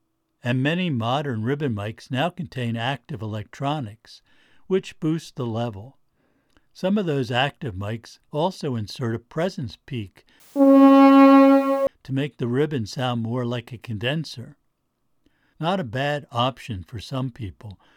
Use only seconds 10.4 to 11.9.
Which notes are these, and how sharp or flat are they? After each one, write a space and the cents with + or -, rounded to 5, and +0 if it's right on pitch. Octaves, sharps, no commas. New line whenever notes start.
C#4 -25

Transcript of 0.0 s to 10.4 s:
And many modern ribbon mics now contain active electronics, which boost the level. Some of those active mics also insert a presence peak